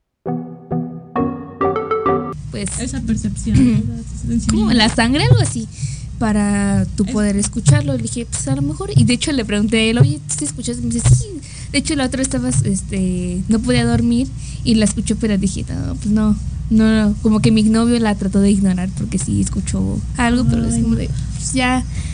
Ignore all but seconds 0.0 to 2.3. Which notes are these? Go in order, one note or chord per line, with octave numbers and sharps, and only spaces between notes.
C3 E3 B3
C3 E3 B3
F#2 D#3 F#3 B3 F#4
F#2 D#3 F#3 B3 G4
A4
A4
F#2 D#3 F#3 B3 G4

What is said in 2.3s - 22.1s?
pues, Esa percepción. sensibilidad. la sangre, algo así, para tú poder escucharlo. Le dije, pues a lo mejor. Y de hecho le pregunté a él, oye, ¿tú te escuchas? Y me dice, sí. De hecho, la otra estaba, este, no podía dormir y la escuchó, pero dije, no, pues no. No, no, como que mi novio la trató de ignorar porque sí escuchó algo, pero es como de, pues ya,